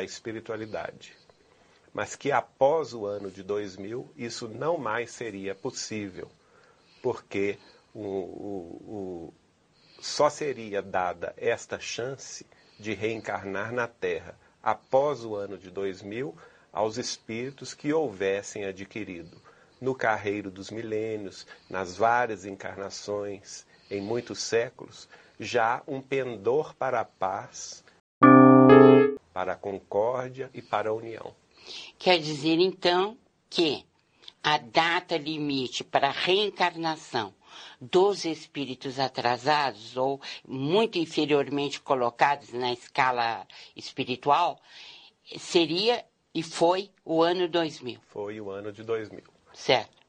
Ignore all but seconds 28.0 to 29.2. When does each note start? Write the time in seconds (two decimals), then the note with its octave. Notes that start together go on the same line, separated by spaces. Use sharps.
28.23 C3 C4 D4 D6
28.69 G#4 A4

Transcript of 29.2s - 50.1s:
para a concórdia e para a união. Quer dizer, então, que a data limite para a reencarnação dos espíritos atrasados ou muito inferiormente colocados na escala espiritual seria e foi o ano 2000. Foi o ano de 2000. Certo.